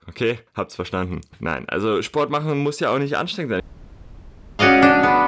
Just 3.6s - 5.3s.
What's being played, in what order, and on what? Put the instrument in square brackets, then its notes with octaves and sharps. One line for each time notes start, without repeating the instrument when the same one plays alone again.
[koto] C#4 F#4 D5 D#5 F5
D4
B3